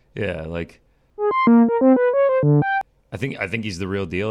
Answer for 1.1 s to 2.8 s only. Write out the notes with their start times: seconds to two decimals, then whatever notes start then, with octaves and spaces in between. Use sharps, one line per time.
1.18 G#4
1.31 C6
1.47 A#3
1.68 A#4
1.81 C4
1.96 B4
2.13 C#5
2.29 C5
2.43 D3
2.62 G5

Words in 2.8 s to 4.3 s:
I think I think he's the real deal.